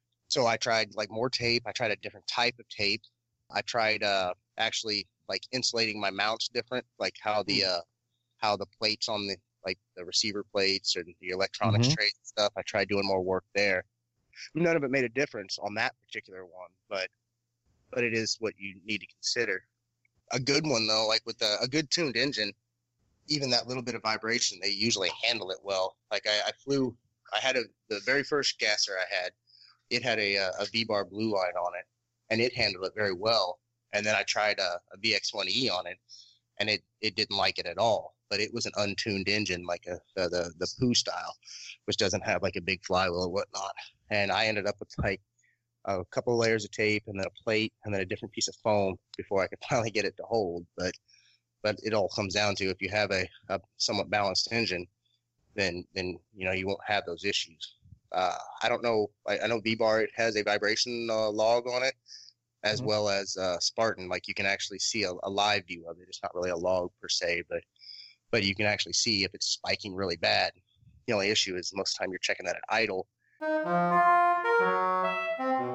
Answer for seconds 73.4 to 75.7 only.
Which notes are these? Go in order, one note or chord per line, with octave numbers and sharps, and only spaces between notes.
D#4
F3
F4
A#4
F#3
E5
C4
B2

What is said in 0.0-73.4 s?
So I tried like more tape. I tried a different type of tape. I tried uh, actually like insulating my mounts different, like how the uh, how the plates on the like the receiver plates and the electronics Mhm. trays stuff. I tried doing more work there. None of it made a difference on that particular one, but but it is what you need to consider. A good one though, like with a, a good tuned engine, even that little bit of vibration, they usually handle it well. Like I, I flew, I had a the very first gasser I had, it had a uh, a V bar blue line on it, and it handled it very well. And then I tried a, a VX1E on it, and it it didn't like it at all. But it was an untuned engine, like a the the, the style, which doesn't have like a big flywheel or whatnot. And I ended up with like a couple of layers of tape and then a plate and then a different piece of foam before I could finally get it to hold. But but it all comes down to if you have a, a somewhat balanced engine, then then you know you won't have those issues. Uh, I don't know. I, I know V Bar has a vibration uh, log on it, as Mhm. well as uh, Spartan. Like you can actually see a, a live view of it. It's not really a log per se, but but you can actually see if it's spiking really bad. The only issue is most of the time you're checking that at idle,